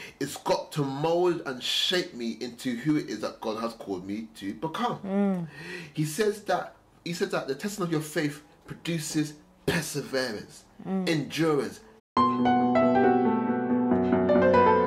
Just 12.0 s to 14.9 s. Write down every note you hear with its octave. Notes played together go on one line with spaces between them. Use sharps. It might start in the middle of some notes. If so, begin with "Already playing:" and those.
B2 C6
B2
F#5
B2
E5
B2
G4
C4 F#4
A3
B2
B2
F#2
F#2
D5
F#2
C5
B3 B4
A4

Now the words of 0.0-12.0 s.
It's got to mold and shape me into who it is that God has called me to become. Mm. He says that he says that the testing of your faith produces perseverance, mm. endurance,